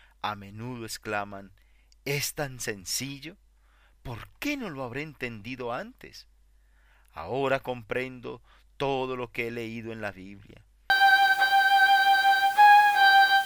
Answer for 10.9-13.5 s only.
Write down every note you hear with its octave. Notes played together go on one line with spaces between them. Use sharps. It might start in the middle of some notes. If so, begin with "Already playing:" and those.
Already playing: G5
G5
G#5
G5